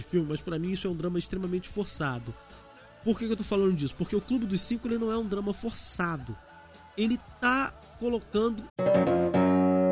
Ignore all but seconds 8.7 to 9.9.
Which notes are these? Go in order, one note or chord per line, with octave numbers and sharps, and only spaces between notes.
F#3
G3
F#2 F#3
F2 F3
F#2 F#3